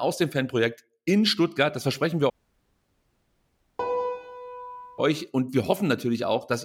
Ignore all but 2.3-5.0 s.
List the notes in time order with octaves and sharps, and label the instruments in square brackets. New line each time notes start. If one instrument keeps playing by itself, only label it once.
[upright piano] B4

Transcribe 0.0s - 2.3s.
aus dem Fanprojekt in Stuttgart. Das versprechen wir